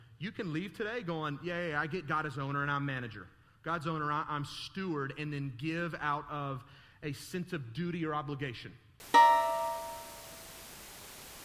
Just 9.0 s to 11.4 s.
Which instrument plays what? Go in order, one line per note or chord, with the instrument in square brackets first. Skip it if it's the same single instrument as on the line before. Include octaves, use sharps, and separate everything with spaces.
[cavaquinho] D5 E5 A#5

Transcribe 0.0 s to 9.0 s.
you can leave today going, Yeah, yeah I get God as owner and I'm manager. God's owner, I'm steward, and then give out of a sense of duty or obligation.